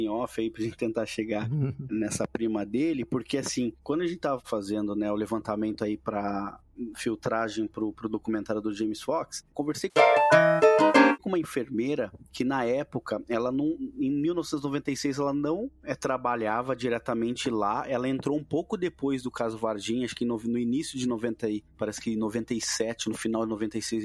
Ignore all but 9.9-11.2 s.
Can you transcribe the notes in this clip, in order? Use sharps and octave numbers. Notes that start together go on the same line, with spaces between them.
A4 A#4 C5 D5 E5 F5
A5
E3 D#5
A4 D#5
G#3 D#4 B4
G3 A#3 C#4 D4 C5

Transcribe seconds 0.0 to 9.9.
em off aí pra gente tentar chegar nessa prima dele, porque assim, quando a gente tava fazendo, né, o levantamento aí para filtragem pro, pro documentário do James Fox, conversei